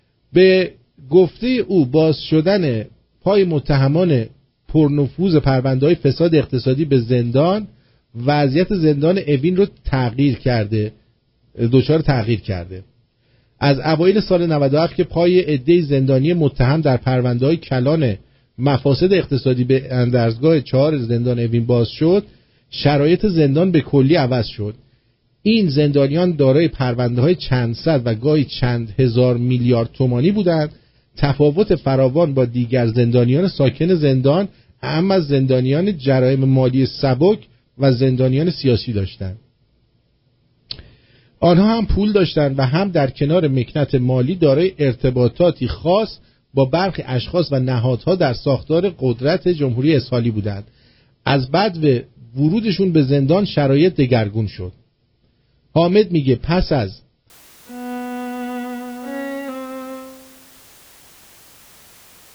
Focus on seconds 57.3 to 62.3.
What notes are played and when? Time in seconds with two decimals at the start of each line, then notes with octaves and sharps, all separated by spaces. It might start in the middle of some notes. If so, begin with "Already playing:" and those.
57.71 B3
59.04 C#4
59.48 C4